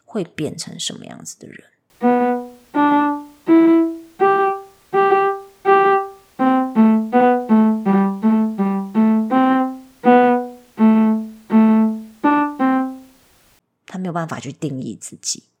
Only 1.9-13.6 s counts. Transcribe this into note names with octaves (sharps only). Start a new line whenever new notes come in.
B3
D4
E4
G4
G4
G4
C4
A3
B3
A3
G3
A3
G3
A3
C4
B3
A3
A3
D4
C4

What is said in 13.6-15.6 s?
他没有办法去定义自己。